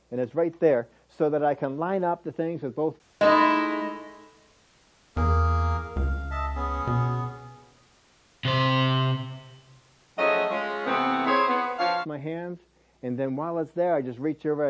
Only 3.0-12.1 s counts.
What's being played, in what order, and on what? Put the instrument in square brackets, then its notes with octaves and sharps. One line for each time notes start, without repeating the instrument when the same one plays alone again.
[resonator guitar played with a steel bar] G#3 A3 [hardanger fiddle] D#4 E4 [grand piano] D#5
[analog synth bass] E2 [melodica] A#3 G#4 A#4
[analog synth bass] C#2 [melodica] F5
[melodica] D#5 E5 A5
B3 C#4 G#4
[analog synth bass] B2
[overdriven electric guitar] C3 C5
[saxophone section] F3 F#3 A3 C#4 G#4 D#5
G#3 C#4 F4
C3 E3 A3 B3 C4
C4 E4 G#4 C5 C#5
B3
F3 D4 C#5 F5